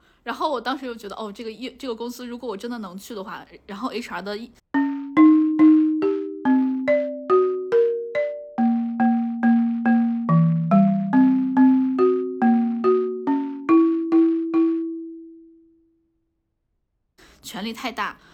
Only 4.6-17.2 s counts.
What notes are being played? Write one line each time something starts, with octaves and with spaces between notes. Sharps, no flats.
C#4
D#4
D#4
G4
C4
D5
F#4
A#4
D5
A#3
A#3
A#3
A#3
E3
G3
C4
C4
F#4
A#3
F#4
C#4
E4
E4
E4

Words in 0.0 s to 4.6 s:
然后我当时又觉得，哦，这个业这个公司如果我真的能去的话，然后 HR 的